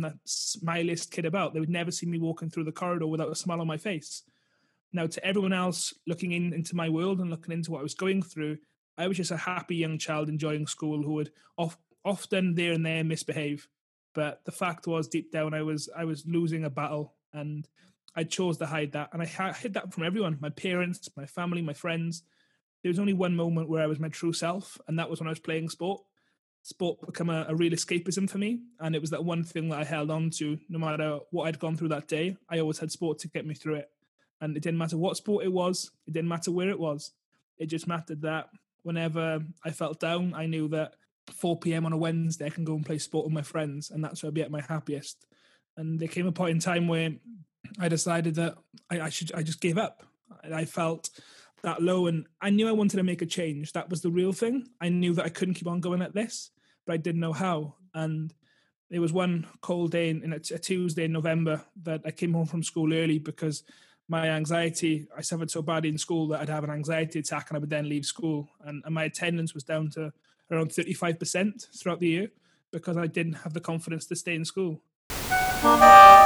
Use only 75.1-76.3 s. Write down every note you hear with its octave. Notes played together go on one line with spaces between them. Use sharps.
F#5
A#3 D4
D5 D#5 G5